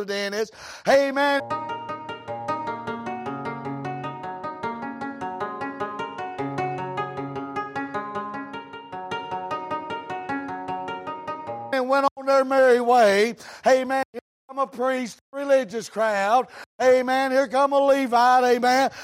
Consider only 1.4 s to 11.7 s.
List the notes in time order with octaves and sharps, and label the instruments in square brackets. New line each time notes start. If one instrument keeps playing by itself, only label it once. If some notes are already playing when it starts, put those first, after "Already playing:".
Already playing: [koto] A#2
D#4
A#4
D#4
A#4
A#2
D#4
A#3
A#3
F#4
C#3
A#3
C#3
F#4
D#4
F#3
D#4
A#3
C#4
C#4
F#3
G#3
C#4
G#3
A#4
F#4
C#3
F#4
F#3
G#4
C#3
C#3
G#4
C#4
G#3
G#3
C#4
A#4
A#4
F#3
A#4
F#3
D#4
D#4
A#4
F#4
C#4
F#3
F#3
A#4
D#4
D#4
A#2